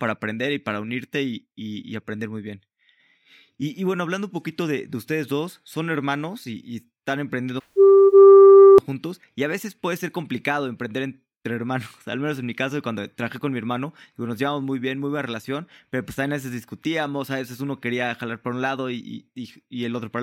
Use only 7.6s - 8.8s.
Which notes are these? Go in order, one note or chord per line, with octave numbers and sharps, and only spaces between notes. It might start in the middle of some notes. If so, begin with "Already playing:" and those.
G4
G4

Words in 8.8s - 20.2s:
juntos y a veces puede ser complicado emprender entre hermanos, al menos en mi caso cuando trabajé con mi hermano, nos llevamos muy bien, muy buena relación, pero pues a veces discutíamos, a veces uno quería jalar para un lado y, y, el otro para